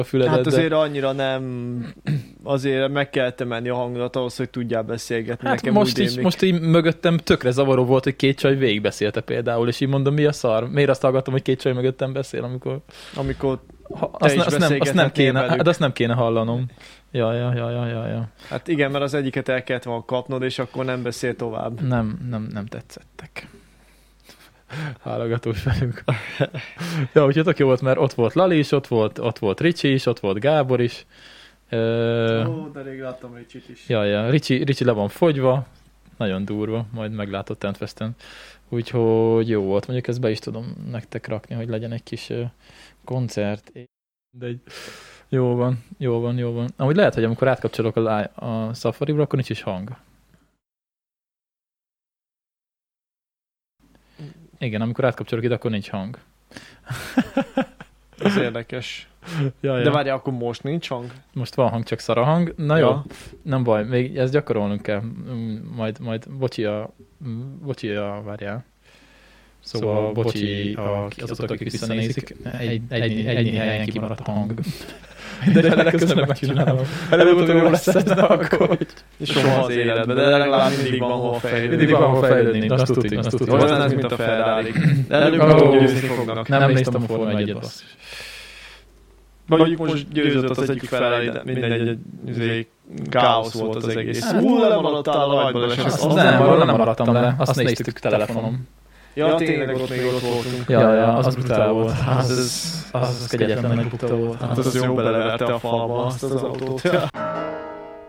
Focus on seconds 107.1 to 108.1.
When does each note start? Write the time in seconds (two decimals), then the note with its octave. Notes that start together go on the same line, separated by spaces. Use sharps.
107.14 E2 A2 D#5 E6 F#6
107.34 D#4 G#4 A#4 E5